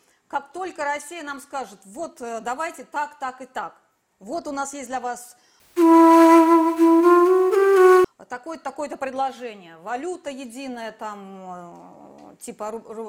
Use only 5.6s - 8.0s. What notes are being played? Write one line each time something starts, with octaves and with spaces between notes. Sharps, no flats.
F4
E4
E4
F4
F#4
A4
G4
F#4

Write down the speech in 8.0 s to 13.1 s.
такое-то такое предложение, валюта единая, там, типа